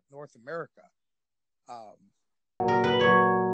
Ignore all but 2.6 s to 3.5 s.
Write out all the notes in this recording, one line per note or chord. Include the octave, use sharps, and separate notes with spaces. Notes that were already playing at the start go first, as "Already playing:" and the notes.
Already playing: A#2 F#3
A#4
B4
A#2 F#3 C#5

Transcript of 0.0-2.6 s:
North America. Um,